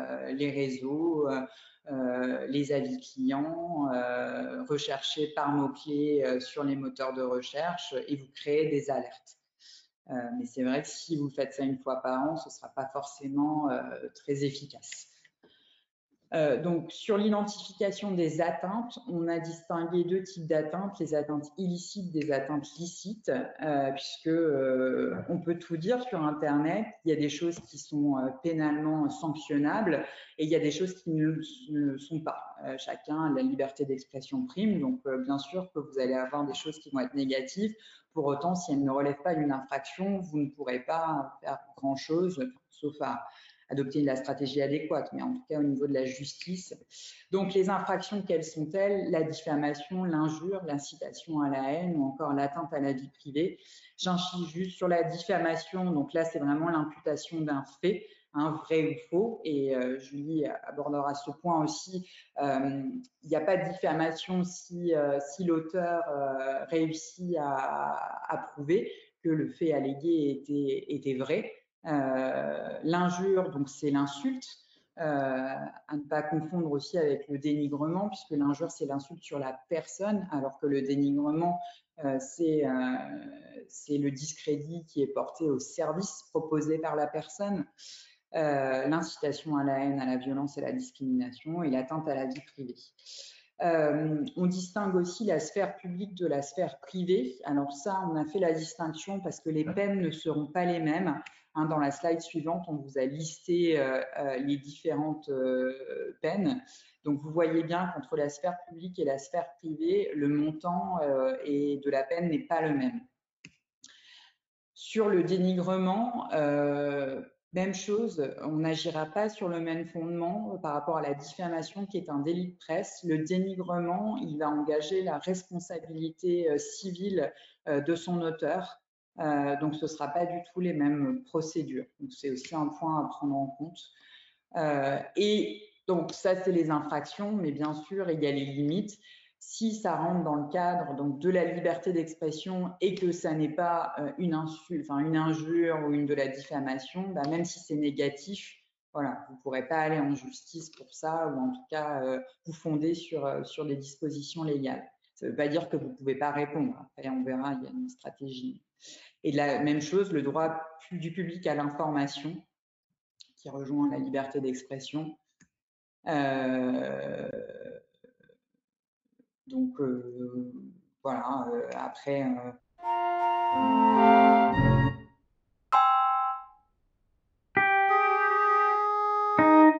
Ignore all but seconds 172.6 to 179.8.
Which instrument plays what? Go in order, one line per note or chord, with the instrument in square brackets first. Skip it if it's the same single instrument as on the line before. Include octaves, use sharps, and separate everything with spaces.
[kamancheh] F4 [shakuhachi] A#5
[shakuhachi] A#5
[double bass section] A3 C4
[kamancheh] G4 F5
[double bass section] F1 A2 C#4 [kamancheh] A#5
[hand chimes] G5 G#5 C6 E6
[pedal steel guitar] G4
[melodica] G#4
[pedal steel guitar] D#4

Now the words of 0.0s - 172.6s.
les réseaux, les avis clients, euh, rechercher par mots-clés euh, sur les moteurs de recherche et vous créez des alertes. mais c'est vrai que si vous faites ça une fois par an, ce ne sera pas forcément très efficace. Euh, donc, sur l'identification des atteintes, on a distingué deux types d'atteintes, les atteintes illicites des atteintes licites, euh, puisque euh, on peut tout dire sur Internet. Il y a des choses qui sont pénalement sanctionnables et il y a des choses qui ne, le sont pas. chacun a la liberté d'expression prime, donc bien sûr que vous allez avoir des choses qui vont être négatives. Pour autant, si elles ne relèvent pas d'une infraction, vous ne pourrez pas faire grand-chose, sauf à adopter la stratégie adéquate, mais en tout cas au niveau de la justice. Donc les infractions, quelles sont-elles? La diffamation, l'injure, l'incitation à la haine ou encore l'atteinte à la vie privée. J'insiste juste sur la diffamation, donc là c'est vraiment l'imputation d'un fait, un vrai ou faux, et euh, Julie abordera ce point aussi. Euh, il n'y a pas de diffamation si, euh, si l'auteur réussit à, à, prouver que le fait allégué était, était vrai. Euh, l'injure, donc c'est l'insulte, euh, à ne pas confondre aussi avec le dénigrement, puisque l'injure, c'est l'insulte sur la personne, alors que le dénigrement, euh, c'est le discrédit qui est porté au service proposé par la personne. L'incitation à la haine, à la violence et à la discrimination et l'atteinte à la vie privée. Euh, on distingue aussi la sphère publique de la sphère privée. Alors ça, on a fait la distinction parce que les peines ne seront pas les mêmes. Hein, dans la slide suivante, on vous a listé euh, euh, les différentes peines. Donc vous voyez bien qu'entre la sphère publique et la sphère privée, le montant et de la peine n'est pas le même. Sur le dénigrement, même chose, on n'agira pas sur le même fondement par rapport à la diffamation qui est un délit de presse. Le dénigrement, il va engager la responsabilité civile de son auteur. Donc, ce ne sera pas du tout les mêmes procédures. C'est aussi un point à prendre en compte. et donc, ça, c'est les infractions, mais bien sûr, il y a les limites si ça rentre dans le cadre donc, de la liberté d'expression et que ça n'est pas euh, une insulte, une injure ou une de la diffamation, bah, même si c'est négatif, voilà, vous ne pourrez pas aller en justice pour ça ou en tout cas euh, vous fonder sur, euh, sur des dispositions légales. Ça ne veut pas dire que vous ne pouvez pas répondre. Après, on verra, il y a une stratégie. Et la même chose, le droit du public à l'information, qui rejoint la liberté d'expression. Euh, donc euh, voilà, euh, après,